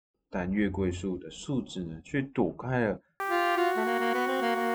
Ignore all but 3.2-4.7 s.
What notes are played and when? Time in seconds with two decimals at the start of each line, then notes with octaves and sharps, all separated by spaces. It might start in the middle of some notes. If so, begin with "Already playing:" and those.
Already playing: G4
3.30 F4
3.57 F4 F#4
3.77 A3
3.85 A#3
3.99 A#3
4.14 B3
4.28 C4
4.41 A#3
4.55 A#3